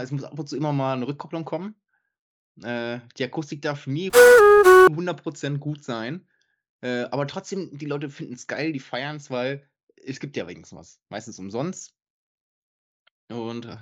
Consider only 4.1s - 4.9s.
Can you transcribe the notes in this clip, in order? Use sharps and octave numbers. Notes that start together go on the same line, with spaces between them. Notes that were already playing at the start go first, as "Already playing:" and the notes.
B4
G#4
F#4